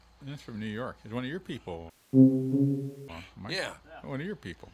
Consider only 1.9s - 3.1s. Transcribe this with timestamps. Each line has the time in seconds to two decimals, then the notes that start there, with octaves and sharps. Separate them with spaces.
2.14 C3
2.52 C#3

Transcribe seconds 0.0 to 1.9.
That's from New York. He's one of your people.